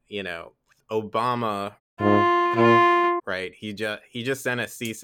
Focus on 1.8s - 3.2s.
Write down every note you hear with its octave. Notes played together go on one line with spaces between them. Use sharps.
G#2 F4
A#2 F4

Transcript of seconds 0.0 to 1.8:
you know, Obama,